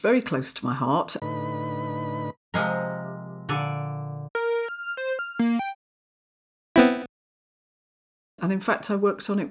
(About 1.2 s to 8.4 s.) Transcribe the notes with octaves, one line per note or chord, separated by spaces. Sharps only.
A2 D3 D#4 B4 B5
C3 F3 G#3 A#4
A#2 D3 D5 G#5
A#4
F6
C5
F6
A#3
G5
B3 C4 E4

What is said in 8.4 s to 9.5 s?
and in fact, I worked on it